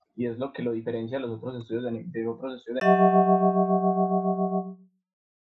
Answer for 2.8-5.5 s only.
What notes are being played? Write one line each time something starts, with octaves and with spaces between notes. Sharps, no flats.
F#3 G4 D#5 E5 F#5 C#6